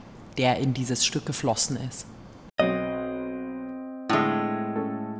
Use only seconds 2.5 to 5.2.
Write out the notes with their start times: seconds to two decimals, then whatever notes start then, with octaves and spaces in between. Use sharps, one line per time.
2.60 B1 C4 C#5 D#5
4.09 A2 D3 G#3 E5
4.76 C#4 A4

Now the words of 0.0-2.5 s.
der in dieses Stück geflossen ist.